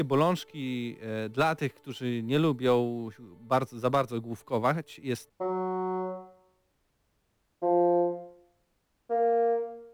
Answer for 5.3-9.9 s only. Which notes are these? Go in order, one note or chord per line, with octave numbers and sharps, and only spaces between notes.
F#3
F3
A#3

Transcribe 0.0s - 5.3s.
bolączki e, dla tych, którzy nie lubią bardzo, za bardzo główkować jest